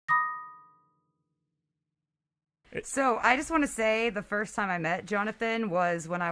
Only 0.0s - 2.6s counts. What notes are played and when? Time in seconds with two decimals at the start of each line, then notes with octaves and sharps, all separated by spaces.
0.08 B5 D6 D#6 A#6